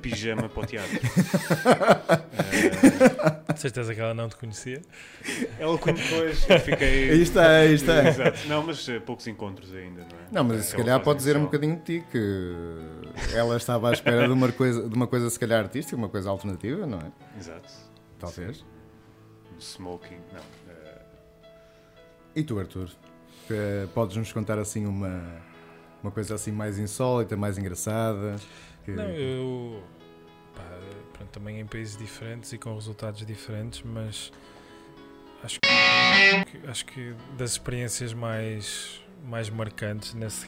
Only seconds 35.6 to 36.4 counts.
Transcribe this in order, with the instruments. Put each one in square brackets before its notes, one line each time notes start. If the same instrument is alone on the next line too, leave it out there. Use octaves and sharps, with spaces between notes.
[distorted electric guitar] B3 C#5
G3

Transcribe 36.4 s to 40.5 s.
que, acho que das experiências mais, mais marcantes nesse